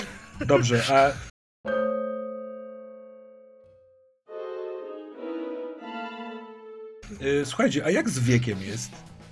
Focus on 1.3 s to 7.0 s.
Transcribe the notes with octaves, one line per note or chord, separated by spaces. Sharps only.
A3 C5 C#5 D#6 G6
F#4 G#4 A4 C5 D#5
D#4 G#4
B3 C#4 D#4 E4 A#4 B4
A3 A#3 F5 A5 B5
A4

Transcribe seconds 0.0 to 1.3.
Dobrze, a